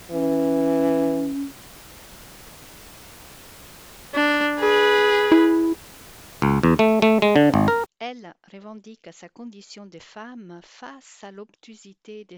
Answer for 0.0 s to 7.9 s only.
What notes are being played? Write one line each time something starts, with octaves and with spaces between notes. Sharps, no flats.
E3 C#4
D4
G#4 B4
E4
C#2
E2
A3
A3
G#3
D3
G#1
A#4